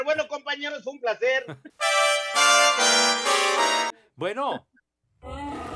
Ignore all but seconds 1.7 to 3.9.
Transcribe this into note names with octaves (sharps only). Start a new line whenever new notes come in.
D5 E5 G5
A3 D4 C5 D5 F5
G#3 A#3 E4 B4 D5 G5
C4 G4 G#4 C#5 D5
A#3 D#4 E4 B4 A#5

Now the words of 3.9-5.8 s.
bueno,